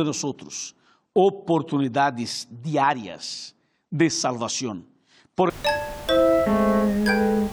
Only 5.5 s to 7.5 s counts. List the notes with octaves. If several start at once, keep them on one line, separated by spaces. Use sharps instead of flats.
D5 A5 G#6
E4 C5 E5
G#3 A3 C4
A4 B4 G5 G6 G#6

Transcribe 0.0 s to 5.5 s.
nós oportunidades diárias de salvação. Por